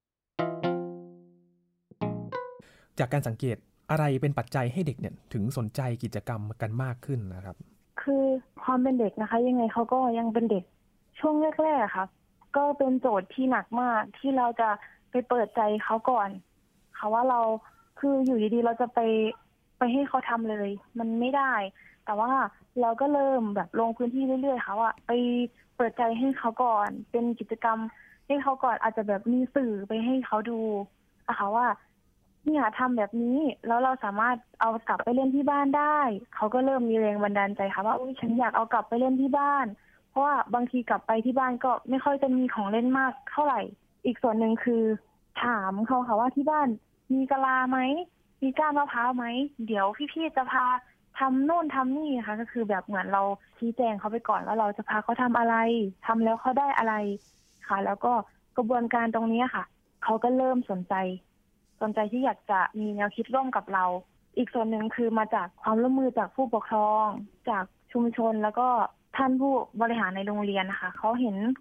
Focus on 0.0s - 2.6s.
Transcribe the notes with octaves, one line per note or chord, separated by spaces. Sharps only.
E3 F4 D#5 E5
F3 C4 F4
A#1 G#3
B4 C5